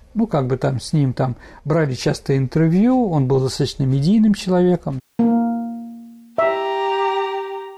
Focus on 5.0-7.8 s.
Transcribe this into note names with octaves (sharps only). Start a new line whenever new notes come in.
A#3
G4 E5 A#5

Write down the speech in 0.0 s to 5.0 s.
Ну, как бы там с ним там брали часто интервью, он был достаточно медийным человеком,